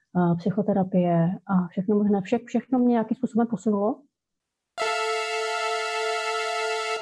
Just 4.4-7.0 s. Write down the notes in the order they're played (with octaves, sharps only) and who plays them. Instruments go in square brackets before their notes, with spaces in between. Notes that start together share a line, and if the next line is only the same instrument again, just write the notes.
[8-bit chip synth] A4 E5 F5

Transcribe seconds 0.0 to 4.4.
psychoterapie a všechno možné. Vše, všechno mě nějakým způsobem posunulo.